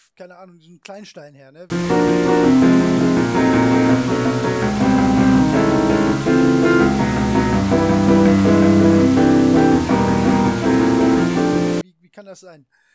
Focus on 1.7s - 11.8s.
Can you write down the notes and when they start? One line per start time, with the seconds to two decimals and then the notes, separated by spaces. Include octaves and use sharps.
1.71 F3
1.89 A#3 D4 F#4 A#4
2.07 F3
2.25 A#3 D4 F#4 A#4
2.43 C3
2.62 F3 G#3
2.80 C3
2.98 F3 G#3
3.17 A#2
3.35 F#3 A3 C4 D#4
3.53 A#2
3.71 F#3 A3 C4 D#4
3.89 B2
4.08 F#3 A3 C#4
4.25 B2
4.44 F#3 A3 C#4
4.62 C#2
4.80 B2 G3 C4
4.98 C#2
5.17 B2 G3 C4
5.35 D#3
5.53 G#3 C#4 E4 A4
5.71 D#3
5.89 G#3 C#4 E4 A4
6.07 C#3
6.26 E3 A3 C4 F4
6.44 C#3
6.62 E3 A3 C4 F4
6.80 C#2
6.99 B2 F#3
7.17 C#2
7.35 B2 F#3
7.53 G2
7.71 E3 G3 B3 E4
7.89 G2
8.07 E3 G3 B3 E4
8.26 G2
8.44 E3 G#3 B3 E4
8.62 G2
8.80 E3 G#3 B3 E4
8.99 C3
9.17 E3 A3 D4 G4
9.35 C3
9.53 E3 A3 D4 G4
9.71 E2
9.89 B2 G3 A#3
10.08 E2
10.25 B2 G3 A#3
10.44 A#2
10.62 F#3 A3 C4 E4
10.80 A#2
10.99 F#3 A3 C4 E4
11.17 F3
11.35 A3 D4 G4
11.53 F3